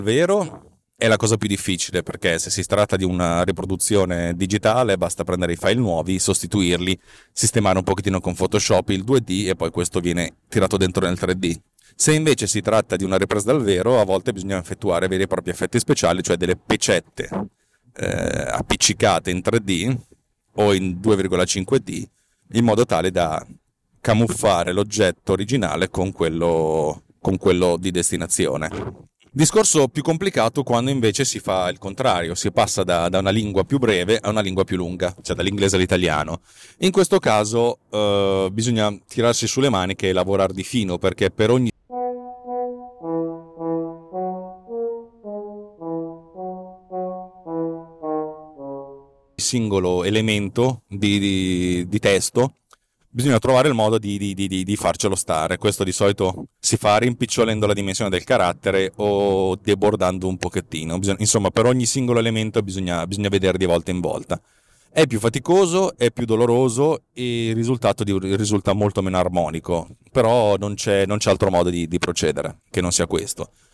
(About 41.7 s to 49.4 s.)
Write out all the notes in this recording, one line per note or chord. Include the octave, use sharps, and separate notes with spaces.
B3
B3
E3
E3
F#3
A#3
G#3
E3
F#3
F#3
E3
D#3
C#3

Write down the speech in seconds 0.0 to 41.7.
vero è la cosa più difficile perché se si tratta di una riproduzione digitale basta prendere i file nuovi, sostituirli, sistemare un pochettino con Photoshop il 2D e poi questo viene tirato dentro nel 3D. Se invece si tratta di una ripresa dal vero, a volte bisogna effettuare veri e propri effetti speciali, cioè delle pecette eh, appiccicate in 3D o in 2,5D, in modo tale da camuffare l'oggetto originale con quello, con quello di destinazione. Discorso più complicato quando invece si fa il contrario, si passa da, da, una lingua più breve a una lingua più lunga, cioè dall'inglese all'italiano. In questo caso eh, bisogna tirarsi sulle maniche e lavorare di fino, perché per ogni